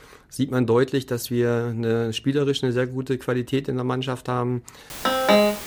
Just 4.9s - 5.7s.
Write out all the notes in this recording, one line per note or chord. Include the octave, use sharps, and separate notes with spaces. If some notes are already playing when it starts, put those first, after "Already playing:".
C4
G#3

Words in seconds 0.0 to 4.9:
sieht man deutlich, dass wir eine spielerisch eine sehr gute Qualität in der Mannschaft haben